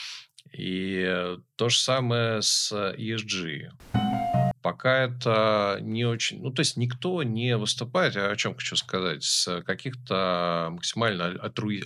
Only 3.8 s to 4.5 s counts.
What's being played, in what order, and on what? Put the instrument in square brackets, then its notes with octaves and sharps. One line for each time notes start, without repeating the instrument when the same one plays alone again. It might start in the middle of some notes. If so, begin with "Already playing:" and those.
[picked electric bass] A#2 G#3 C4 [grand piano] F#5
[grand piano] F5
[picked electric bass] C3 F#3 [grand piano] D#5